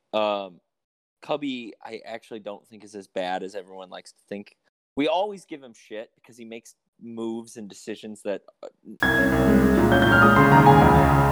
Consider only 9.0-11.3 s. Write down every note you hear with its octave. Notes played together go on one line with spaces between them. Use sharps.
C2 G#6
C#4
C2
G#3
G#3
A#2
C#4 G6
G6
A#2
F6
G#3 D#6
C#3 C6
D#2 A#5
C#3 G#5
C#2
C#3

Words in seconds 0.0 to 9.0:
Um, Cubby, I actually don't think is as bad as everyone likes to think. We always give him shit because he makes moves and decisions that uh,